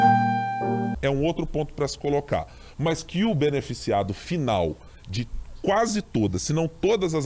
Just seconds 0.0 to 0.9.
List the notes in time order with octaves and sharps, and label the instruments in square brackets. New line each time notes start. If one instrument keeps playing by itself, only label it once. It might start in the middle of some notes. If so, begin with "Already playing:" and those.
Already playing: [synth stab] A#2 G3 A#3 [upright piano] G5
[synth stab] A#2 G3 A#3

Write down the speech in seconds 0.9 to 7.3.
é um outro ponto para se colocar. Mas que o beneficiado final de quase todas, se não todas as